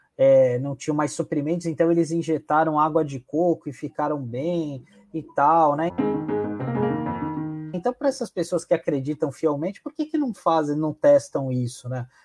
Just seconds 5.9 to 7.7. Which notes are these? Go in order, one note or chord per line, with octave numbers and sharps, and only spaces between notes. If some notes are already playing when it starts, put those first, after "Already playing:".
Already playing: F2
D#3 G#3 C4
D#3
G#2 G#3
G#2
C3 C4
A#3
F2 G#3
A#3
D#3
F2
D#3
D#3